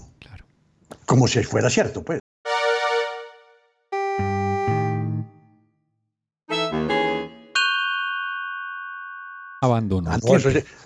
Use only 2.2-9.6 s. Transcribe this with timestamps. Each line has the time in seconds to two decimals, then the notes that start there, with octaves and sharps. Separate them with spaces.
2.45 A#4 D5 F#5
3.93 G4
4.19 G2
4.67 A2 D#3
6.50 E3 D#4 A4 E5
6.71 D#2
6.89 D#2 E3 C#4 G#4
7.55 C#6 F#6 G6 D#7 F7 G7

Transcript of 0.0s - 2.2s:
Claro. Como si fuera cierto, pues.